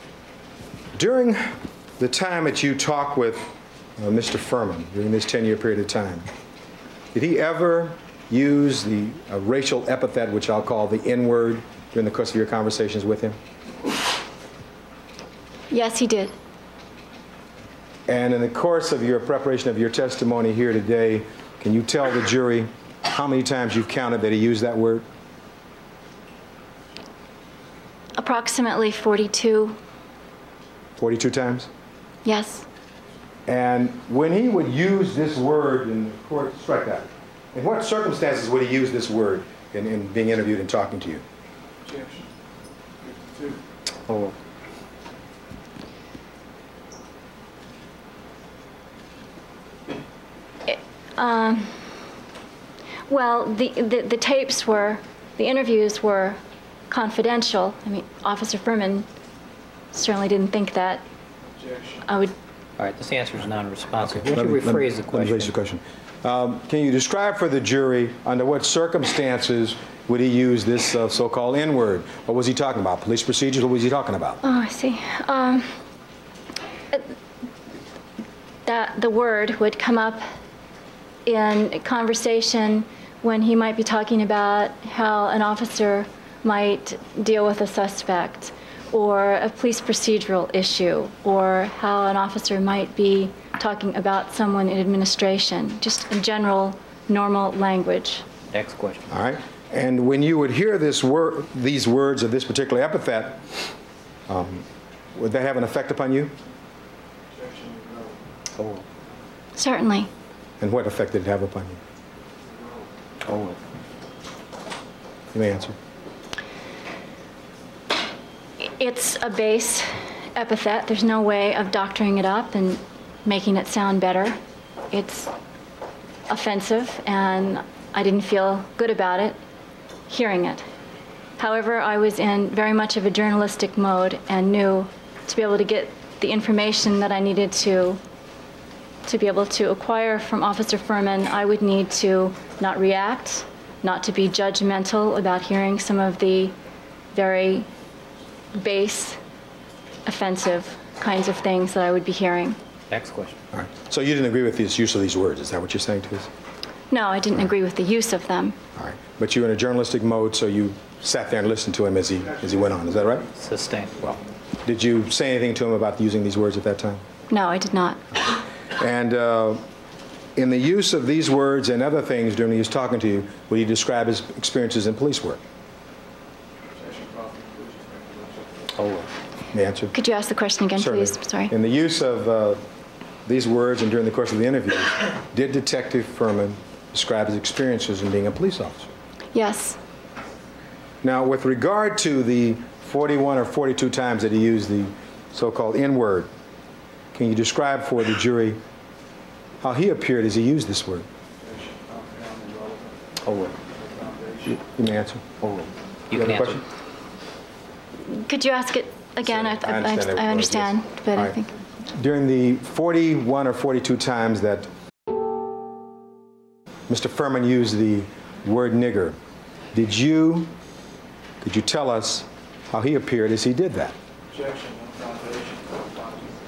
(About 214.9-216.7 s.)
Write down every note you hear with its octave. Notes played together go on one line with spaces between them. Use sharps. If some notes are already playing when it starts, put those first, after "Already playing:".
A#3 G4 A4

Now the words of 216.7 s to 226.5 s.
Mr. Fuhrman used the word nigger, did you, could you tell us how he appeared as he did that? Objection, no foundation, no logic.